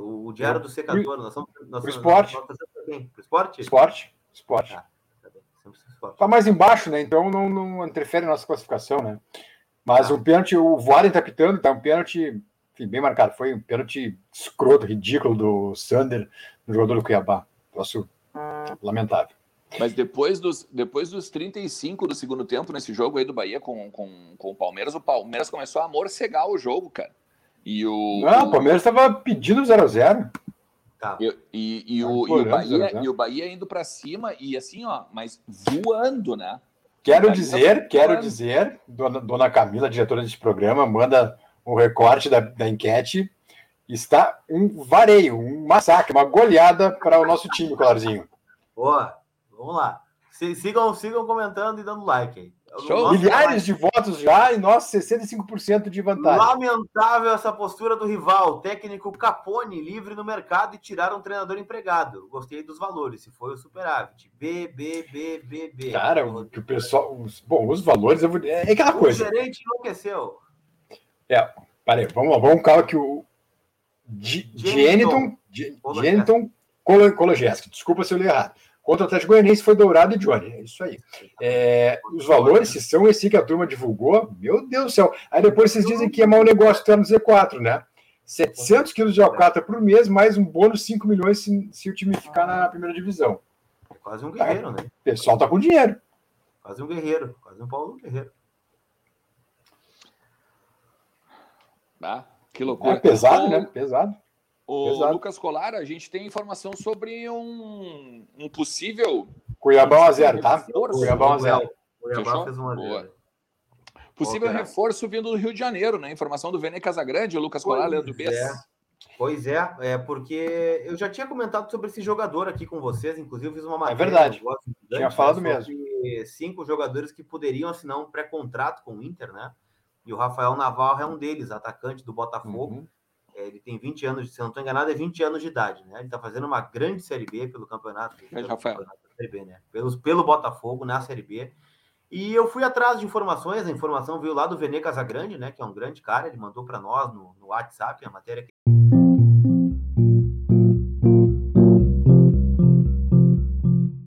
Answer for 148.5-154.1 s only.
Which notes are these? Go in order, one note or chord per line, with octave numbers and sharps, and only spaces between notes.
A#2
F3 C4
A#2
C4
F3
C2
A#2 F#3 A#3 F4
C2
A#2 F#3 A#3 F4
C2
A#2 F#3 A#3 F4
C2
A#2 F#3 A#3 F4
C2
C3 F3
C2
C3 F3
C2
C3 F3
C2
C3 F3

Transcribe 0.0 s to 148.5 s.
O, diário do secador, nós estamos. Nós, o esporte. Nós, nós esporte? Esporte. Esporte. Ah, tá, mais embaixo, né? Então não, não interfere na nossa classificação, né? Mas ah. o pênalti, o Voaren tá pitando, tá um pênalti enfim, bem marcado. Foi um pênalti escroto, ridículo do Sander, no jogador do Cuiabá. Troço lamentável. Mas depois dos, depois dos 35 do segundo tempo nesse jogo aí do Bahia com, com, com o Palmeiras, o Palmeiras começou a morcegar o jogo, cara. E o, Não, o Palmeiras estava pedindo 0x0. Tá. E, e, e, o, e, o Bahia, e o Bahia indo para cima e assim, ó, mas voando, né? Quero dizer, quero dizer, dona, dona Camila, diretora desse programa, manda um recorte da, da enquete. Está um vareio, um massacre, uma goleada para o nosso time, Clarzinho. Boa, vamos lá. Sigam, sigam comentando e dando like aí. Show. Milhares de votos já e nós 65% de vantagem. Lamentável essa postura do rival. Técnico Capone livre no mercado e tirar um treinador empregado. Gostei dos valores. Se foi o superávit. B, B, B, B, B. Cara, o que o pessoal. Os, bom, os valores. Eu vou, é, é aquela coisa. O gerente enlouqueceu. É, peraí, vamos lá. Vamos calma que o. Geniton. Geniton Kologeski. Desculpa se eu li errado. Contra o Atlético Goianiense foi Dourado e Johnny. É isso aí. É, os valores, se são esse que a turma divulgou, meu Deus do céu. Aí depois vocês dizem que é mau negócio estar no Z4, né? 700 quilos de alcatra por mês, mais um bônus de 5 milhões se, se o time ficar na primeira divisão. É quase um guerreiro, né? O pessoal tá com dinheiro. Quase um guerreiro. Quase um Paulo Guerreiro. Ah, que loucura. É pesado, né? Pesado. O Exato. Lucas Colar, a gente tem informação sobre um, um possível. Cuiabá a zero, tá? Cuiabá a zero. Cuiabá fez uma zero. Possível reforço vindo do Rio de Janeiro, né? Informação do Vene Casagrande, o Lucas pois Colar, Leandro Bess. É. Pois é, é porque eu já tinha comentado sobre esse jogador aqui com vocês, inclusive fiz uma é matéria. É verdade. Tinha falado né, mesmo. Cinco jogadores que poderiam assinar um pré-contrato com o Inter, né? E o Rafael Navarro é um deles, atacante do Botafogo. Uhum. É, ele tem 20 anos, se não estou enganado, é 20 anos de idade, né? Ele está fazendo uma grande Série B pelo campeonato. Pelo campeonato B, né? Pelos, pelo Botafogo na Série B. E eu fui atrás de informações, a informação veio lá do Vene Casagrande, né? Que é um grande cara, ele mandou para nós no, no, WhatsApp, a matéria que